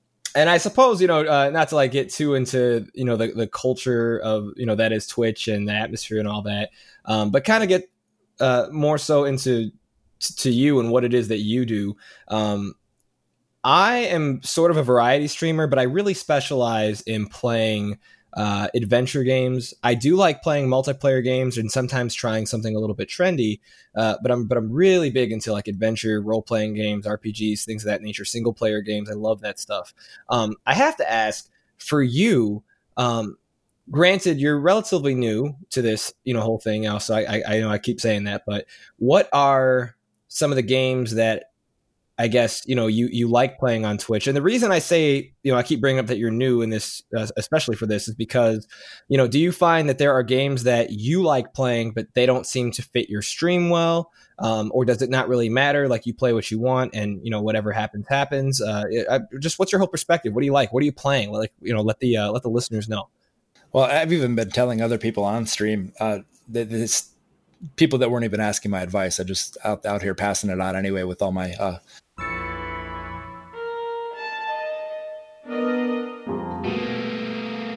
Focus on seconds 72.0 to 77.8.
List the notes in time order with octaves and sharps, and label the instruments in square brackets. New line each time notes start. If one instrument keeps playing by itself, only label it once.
[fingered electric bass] A#1 F2 [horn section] E3 C#5 B5 [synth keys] E6 A6 C#7
[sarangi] A#4
A5
D#5
[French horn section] B3 [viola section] D4 A#4 D#5
[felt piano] F2 G3 A#3
[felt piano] B2 G3 D#7 [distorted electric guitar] A3 A#3